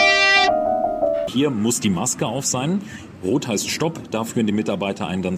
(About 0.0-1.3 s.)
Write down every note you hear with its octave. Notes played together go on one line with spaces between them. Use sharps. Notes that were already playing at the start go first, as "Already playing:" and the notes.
Already playing: G4 D#5 F5
F#5
D#5 F5
E5 F#5
D#5 F5
D5 E5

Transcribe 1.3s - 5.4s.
hier muss die Maske auf sein. Rot heißt Stopp, da führen die Mitarbeiter einen dann